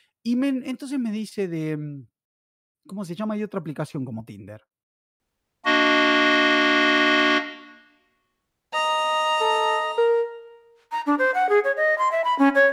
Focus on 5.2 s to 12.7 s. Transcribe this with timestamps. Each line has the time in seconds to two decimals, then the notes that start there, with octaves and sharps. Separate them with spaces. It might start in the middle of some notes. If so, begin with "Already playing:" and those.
5.65 A#3 D4 F#4 D#5
8.74 D#5 A#5
9.41 A4
9.98 A#4
10.92 A#5
11.06 D4
11.19 C5
11.34 F#5
11.49 G#4
11.64 C#5
11.77 D#5
11.98 C6
12.12 E5
12.24 B5
12.39 C#4
12.55 C#5